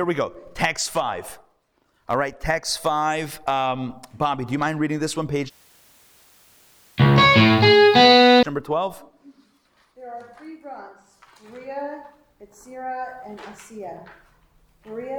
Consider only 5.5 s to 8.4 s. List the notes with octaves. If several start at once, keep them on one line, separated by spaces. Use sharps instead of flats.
C#2
C#5
A2
G#4
B3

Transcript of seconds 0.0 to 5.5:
we go. Text 5. All right, text 5. Um, Bobby, do you mind reading this one, page